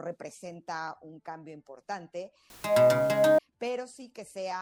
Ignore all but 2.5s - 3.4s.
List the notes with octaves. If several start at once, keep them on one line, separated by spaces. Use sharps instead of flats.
G#3
B2
C#3
G#3
D#4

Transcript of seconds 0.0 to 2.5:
representa un cambio importante,